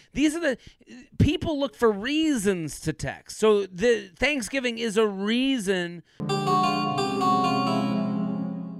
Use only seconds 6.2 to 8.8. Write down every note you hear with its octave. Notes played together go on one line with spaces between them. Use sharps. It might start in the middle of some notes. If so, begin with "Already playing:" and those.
Already playing: D3 F3 G#3
G4
F#4
F4
C3 F3 G#3 C#4 G4
F#4
F4
E4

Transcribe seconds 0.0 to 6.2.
These are the people look for reasons to text. So the Thanksgiving is a reason